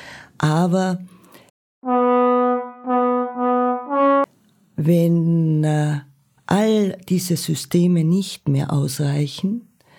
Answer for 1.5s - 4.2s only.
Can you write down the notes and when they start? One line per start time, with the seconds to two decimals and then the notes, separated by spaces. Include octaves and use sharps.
1.86 B3
2.87 B3
3.37 B3
3.89 C#4